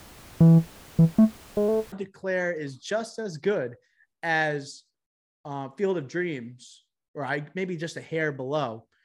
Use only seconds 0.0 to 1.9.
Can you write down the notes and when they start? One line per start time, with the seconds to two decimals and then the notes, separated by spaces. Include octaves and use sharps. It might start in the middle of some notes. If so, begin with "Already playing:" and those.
0.40 E3
0.99 E3
1.18 A3
1.57 G#3
1.68 A3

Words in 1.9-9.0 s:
declare is just as good as uh, Field of Dreams, or I maybe just a hair below,